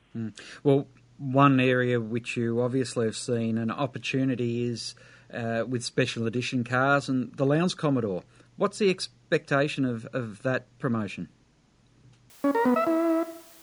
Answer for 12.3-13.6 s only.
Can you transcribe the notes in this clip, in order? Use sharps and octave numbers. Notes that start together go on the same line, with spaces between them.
C#4
A#4
B3
E5
E4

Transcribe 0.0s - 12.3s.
Mm. Well, one area which you obviously have seen an opportunity is uh, with special edition cars and the Lowndes Commodore. What's the expectation of, of that promotion?